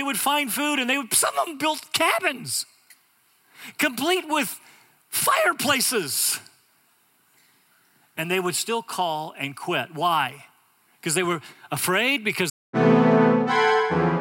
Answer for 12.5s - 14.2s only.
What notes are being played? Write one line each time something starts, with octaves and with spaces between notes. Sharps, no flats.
C3 E3 A3 B3
A4 F#5 G5 B5 C6 G#6
E2 C#3 E3 F3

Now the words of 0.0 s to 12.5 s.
would find food, and they would, some of them built cabins, complete with fireplaces. And they would still call and quit. Why? Because they were afraid, because